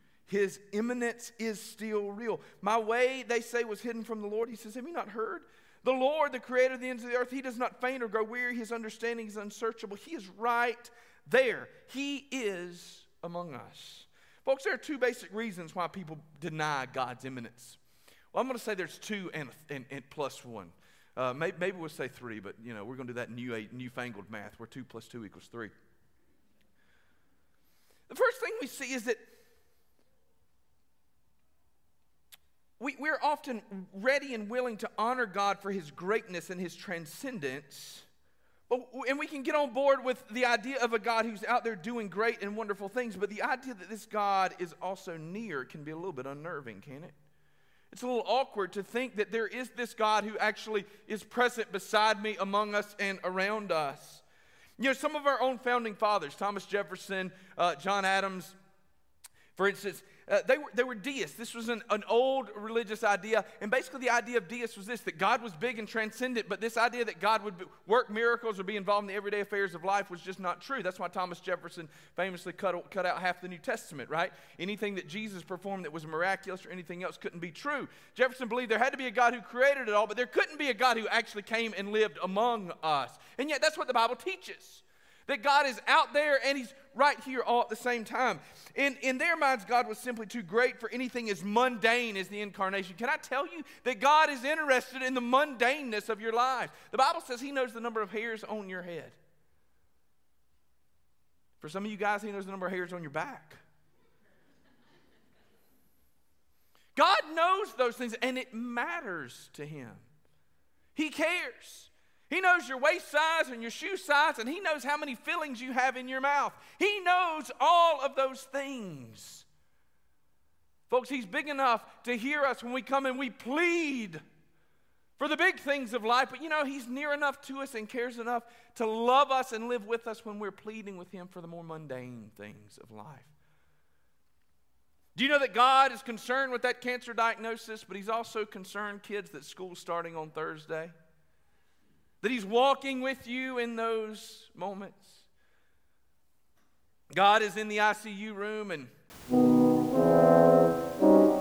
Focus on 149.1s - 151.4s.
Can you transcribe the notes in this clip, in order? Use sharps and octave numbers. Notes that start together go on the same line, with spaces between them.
B2 D#3 B3
E2 C#3 C4 E4 C5
G3 C4 C#4 D#4 F#4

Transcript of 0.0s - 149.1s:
His immanence is still real. My way, they say, was hidden from the Lord. He says, Have you not heard? The Lord, the creator of the ends of the earth, he does not faint or grow weary. His understanding is unsearchable. He is right there. He is among us. Folks, there are two basic reasons why people deny God's immanence. Well, I'm going to say there's two and, and, and plus one. Uh, maybe, maybe, we'll say three, but you know we're going to do that new newfangled math where two plus two equals three. The first thing we see is that we, we're often ready and willing to honor God for his greatness and his transcendence. But, and we can get on board with the idea of a God who's out there doing great and wonderful things, but the idea that this God is also near can be a little bit unnerving, can it? It's a little awkward to think that there is this God who actually is present beside me, among us, and around us. You know, some of our own founding fathers, Thomas Jefferson, uh, John Adams, for instance, uh, they, were, they were deists. This was an, an old religious idea. And basically, the idea of deists was this that God was big and transcendent, but this idea that God would work miracles or be involved in the everyday affairs of life was just not true. That's why Thomas Jefferson famously cut, cut out half the New Testament, right? Anything that Jesus performed that was miraculous or anything else couldn't be true. Jefferson believed there had to be a God who created it all, but there couldn't be a God who actually came and lived among us. And yet, that's what the Bible teaches that God is out there and He's right here all at the same time. In, in their minds, God was simply too great for anything as mundane as the incarnation. Can I tell you that God is interested in the mundaneness of your life? The Bible says He knows the number of hairs on your head. For some of you guys, He knows the number of hairs on your back. God knows those things and it matters to Him. He cares. He knows your waist size and your shoe size, and He knows how many fillings you have in your mouth. He knows all of those things. Folks, He's big enough to hear us when we come and we plead for the big things of life, but you know, He's near enough to us and cares enough to love us and live with us when we're pleading with Him for the more mundane things of life. Do you know that God is concerned with that cancer diagnosis, but He's also concerned, kids, that school's starting on Thursday? That He's walking with you in those moments. God is in the ICU room, and